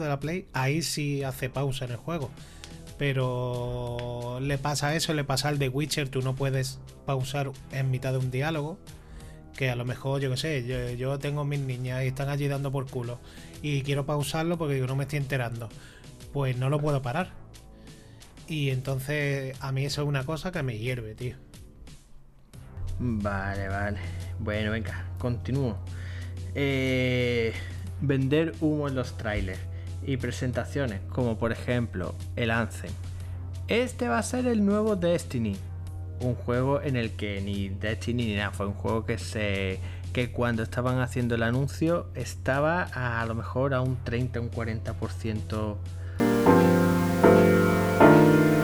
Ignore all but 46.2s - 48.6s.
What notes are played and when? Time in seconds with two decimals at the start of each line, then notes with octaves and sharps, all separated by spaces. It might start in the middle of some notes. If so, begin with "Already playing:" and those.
Already playing: A#2 G3 A#3 D4
46.46 G2 F3 C4
47.23 G2 F3 A3
48.00 D#3 A3 D4 F4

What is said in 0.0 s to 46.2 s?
De la Play, ahí sí hace pausa en el juego. Pero le pasa eso, le pasa al de Witcher, tú no puedes pausar en mitad de un diálogo que a lo mejor, yo qué sé, yo, tengo mis niñas y están allí dando por culo y quiero pausarlo porque no me estoy enterando, pues no lo puedo parar. Y entonces a mí eso es una cosa que me hierve, tío. Vale, vale. Bueno, venga, continúo. Eh, vender humo en los trailers y presentaciones, como por ejemplo el Anthem. Este va a ser el nuevo Destiny un juego en el que ni Destiny ni nada, fue un juego que se que cuando estaban haciendo el anuncio estaba a, lo mejor a un 30, un 40%